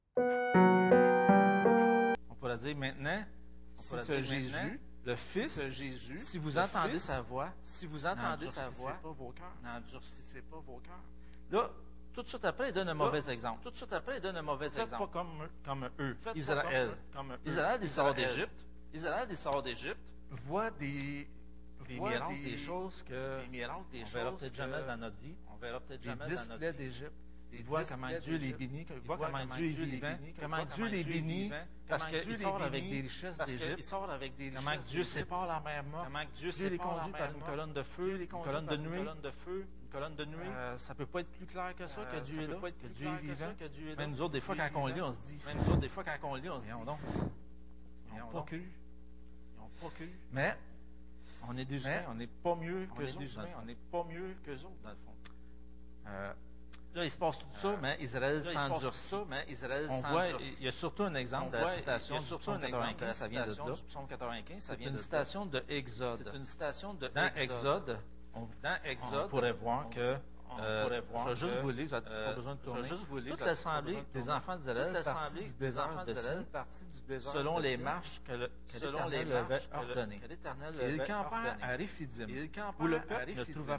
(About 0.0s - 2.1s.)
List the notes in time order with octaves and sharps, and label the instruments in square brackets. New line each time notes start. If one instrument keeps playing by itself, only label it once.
[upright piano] B3 [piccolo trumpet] F#5
[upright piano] F#3
[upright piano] B3 [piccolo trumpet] G5
[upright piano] G3
[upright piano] A#3 [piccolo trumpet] G5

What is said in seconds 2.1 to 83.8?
On pourrait dire maintenant, on si ce Jésus, maintenant, le Fils, si ce Jésus, si vous entendez fils, sa voix, si vous entendez sa voix, pas vos cœurs. N'endurcissez pas vos cœurs. Là, tout de suite après, il donne un mauvais Là, exemple. Tout de suite après, il donne un mauvais Faites exemple. Pas comme eux, comme eux. Faites Israël. Pas comme eux, comme eux. Israël, il sort d'Égypte. Israël, il sort d'Égypte. Voit des des voit miracles, des, des, choses que des miracles, des on verra peut-être jamais dans notre vie. On verra peut-être jamais dans notre vie. d'Égypte. Il voit comment Dieu les bénit, voit comment Dieu est vivant, comment Dieu les bénit, parce qu'il sort avec des richesses d'Égypte, comment Dieu sépare la mer morte, comment Dieu les conduit par une colonne de feu, une colonne de nuée, une colonne. Ça peut pas être plus clair que ça, que Dieu est là, que Dieu est vivant. Même nous autres, des fois, quand on lit, on se dit... Même nous autres, des fois, quand on lit, on se dit... Ils n'ont pas cru. Ils n'ont pas. Mais... On est des humains, on n'est pas mieux que autres. On n'est pas mieux que autres, dans le fond. Il se passe tout ça, euh, mais Israël s'endurcit. On il y a surtout un exemple de la citation du psaume 95, de. C'est une citation de Exode. C'est une citation de Dans Exode, on pourrait voir que euh, je vais juste vous lire, Toute l'assemblée des enfants d'Israël partie du désert selon les marches que l'Éternel avait ordonnées. Ils campèrent à Réphidim, où le peuple ne trouva